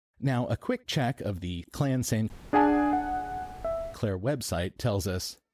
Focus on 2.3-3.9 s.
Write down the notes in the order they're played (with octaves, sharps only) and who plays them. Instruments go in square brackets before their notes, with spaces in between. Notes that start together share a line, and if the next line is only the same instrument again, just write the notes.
[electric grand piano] D4 G#4 F#5 G#5 A5
F#5
E5